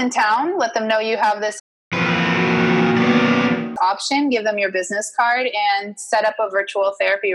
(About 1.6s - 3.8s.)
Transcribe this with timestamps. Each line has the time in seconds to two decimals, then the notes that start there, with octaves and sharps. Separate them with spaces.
1.93 A#2 E3 F3 C4 B4
2.31 D#3 A#3 F#4
2.97 E3 F#3 B3 C#4 D5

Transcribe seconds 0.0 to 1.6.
in town. Let them know you have this